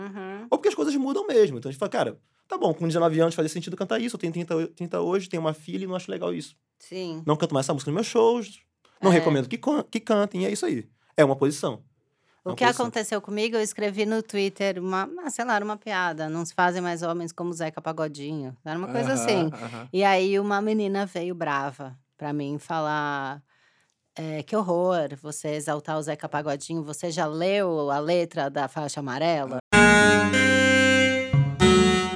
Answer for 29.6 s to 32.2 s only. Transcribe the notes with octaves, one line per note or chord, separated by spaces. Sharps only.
B1 F3 G#3 A#3
G2
C4
C#3
E2 F#3 G3 A3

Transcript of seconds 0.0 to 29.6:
Uhum, ou porque as coisas mudam mesmo. Então a gente fala, cara, tá bom, com 19 anos fazia sentido cantar isso, eu tenho 30, ho- 30 hoje, tenho uma filha e não acho legal isso. sim. Não canto mais essa música nos meus shows, não É. recomendo que, que cantem, e é isso aí. É uma posição. É O que aconteceu comigo, eu escrevi no Twitter uma, ah, sei lá, uma piada. Não se fazem mais homens como Zeca Pagodinho. Era uma coisa Aham, assim. aham. E aí uma menina veio brava pra mim falar. É, que horror você exaltar o Zeca Pagodinho. Você já leu a letra da faixa amarela?